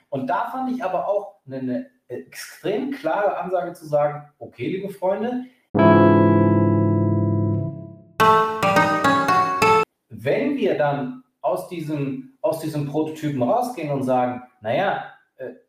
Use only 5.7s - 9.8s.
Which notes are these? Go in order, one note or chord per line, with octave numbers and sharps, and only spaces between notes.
G#2 C#3 E3 F3 E4
A3
G3
D#4
C#4
F#4
A4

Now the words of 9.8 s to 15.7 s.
wenn wir dann aus diesem, aus diesem Prototypen rausgehen und sagen, naja,